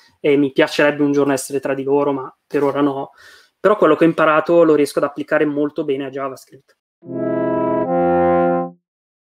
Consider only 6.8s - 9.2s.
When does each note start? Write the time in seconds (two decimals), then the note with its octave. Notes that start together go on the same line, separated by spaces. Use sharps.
7.04 C3 F3 G#3 E4
7.85 F3 C4 F4